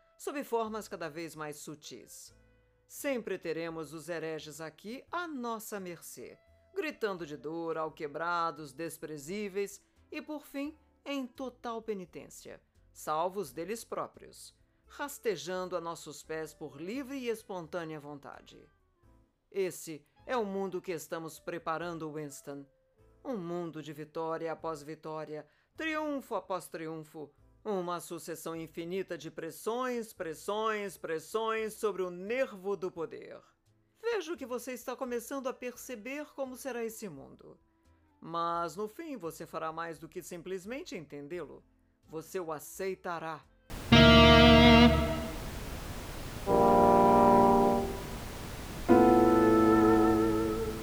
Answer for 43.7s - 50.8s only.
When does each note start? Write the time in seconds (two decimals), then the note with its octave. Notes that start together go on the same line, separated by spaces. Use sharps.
43.92 D2 A#2 E3 A#3 D#4 E5
46.48 A#1 G3 A#3
48.89 A2 B3 F4 A4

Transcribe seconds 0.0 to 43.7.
sob formas cada vez mais sutis. Sempre teremos os hereges aqui à nossa mercê, gritando de dor, alquebrados, desprezíveis e, por fim, em total penitência, salvos deles próprios, rastejando a nossos pés por livre e espontânea vontade. Esse é o mundo que estamos preparando, Winston. Um mundo de vitória após vitória, triunfo após triunfo, uma sucessão infinita de pressões, pressões, pressões sobre o nervo do poder. Vejo que você está começando a perceber como será esse mundo. Mas no fim você fará mais do que simplesmente entendê-lo. Você o aceitará,